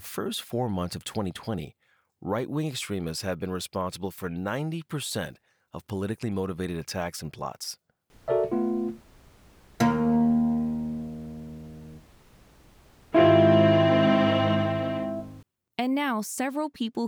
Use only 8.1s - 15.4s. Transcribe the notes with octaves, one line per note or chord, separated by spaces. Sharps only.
F#4 A4 A#4 D5 E5
A3 B3 F4
D#2 A#3
G#2 D#3 C4 E4 F4 G4